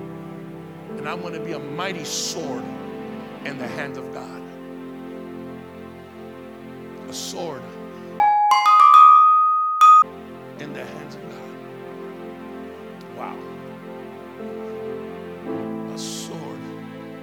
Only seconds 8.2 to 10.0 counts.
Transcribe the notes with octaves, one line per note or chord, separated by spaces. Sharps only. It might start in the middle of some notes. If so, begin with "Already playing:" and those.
Already playing: G#5
C6
D#6
D6
D#6
D#6